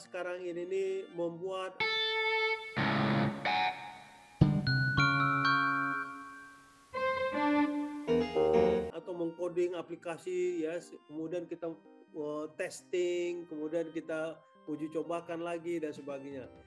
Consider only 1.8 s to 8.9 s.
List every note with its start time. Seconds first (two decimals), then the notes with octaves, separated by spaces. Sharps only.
1.81 A4
2.78 C#2 A2
3.46 F#5 G#5
4.41 D3 G3 G#3
4.67 C3 F#6
4.97 C#3 C#6 F6 D7
5.20 E6
5.45 C#6 F6 G6
6.94 C5
7.34 D4
8.08 E2 A#4
8.20 G#4 F5
8.35 D#2
8.53 F2 F#3 A#3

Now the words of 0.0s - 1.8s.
sekarang ini nih membuat